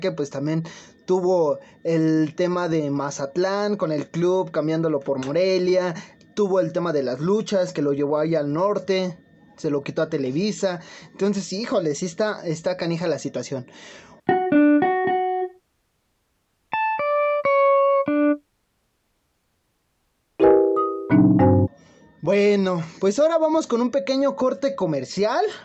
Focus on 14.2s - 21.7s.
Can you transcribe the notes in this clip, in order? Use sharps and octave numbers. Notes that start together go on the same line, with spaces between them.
F#4
D4
F#4
F#4
A5
D5
C#5
D4
E4 G4 A#4 B4 D#5 G#5
D#6
A#2 C#3 F#3 C4 D4 D#4
G2 C4 F#4 C5 G#5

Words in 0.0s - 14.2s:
que pues también tuvo el tema de Mazatlán con el club cambiándolo por Morelia, tuvo el tema de las luchas que lo llevó ahí al norte, se lo quitó a Televisa. Entonces, híjole, sí está, está canija la situación.